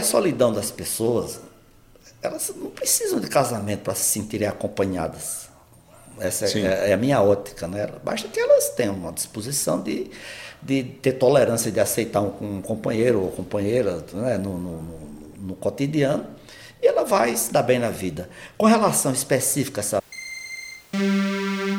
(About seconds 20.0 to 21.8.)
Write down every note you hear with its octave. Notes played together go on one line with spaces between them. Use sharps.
C7
G3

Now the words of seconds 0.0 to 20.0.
a solidão das pessoas, elas não precisam de casamento para se sentirem acompanhadas essa é, é, a minha ótica, né? Basta que elas tenham uma disposição de, de ter tolerância de aceitar um, um companheiro ou companheira né? no, no, no, no, cotidiano e ela vai se dar bem na vida. Com relação específica a essa